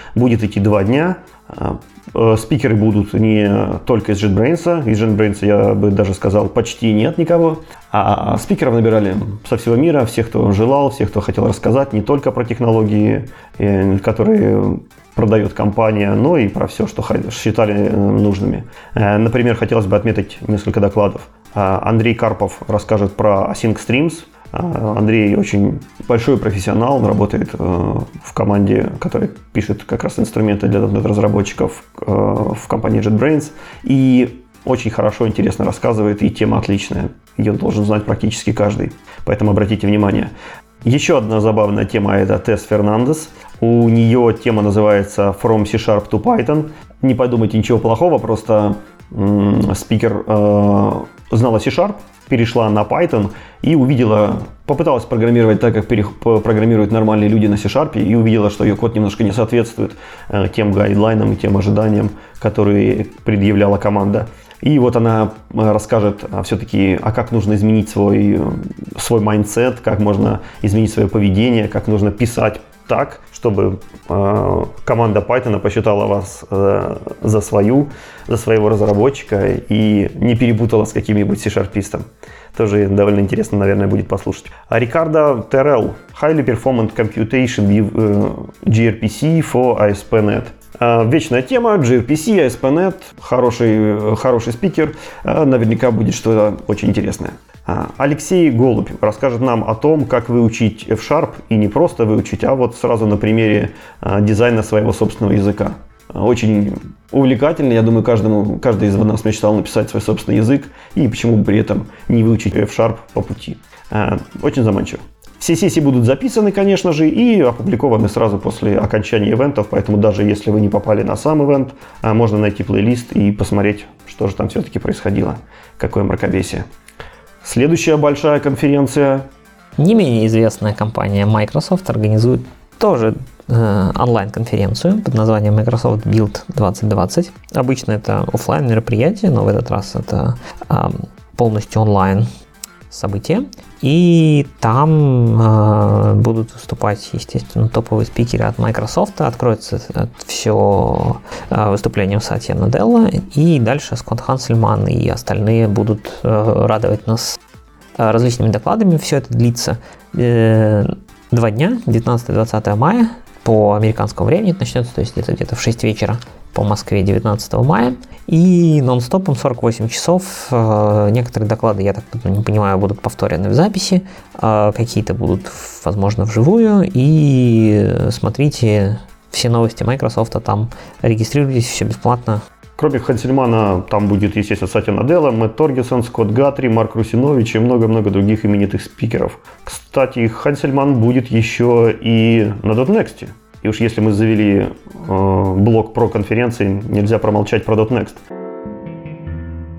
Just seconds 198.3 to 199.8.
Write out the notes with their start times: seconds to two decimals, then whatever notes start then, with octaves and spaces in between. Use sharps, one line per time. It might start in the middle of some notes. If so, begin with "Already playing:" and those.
Already playing: F#3 C4 E4 A4
198.65 G#3
198.86 E3
199.05 D#3
199.26 E2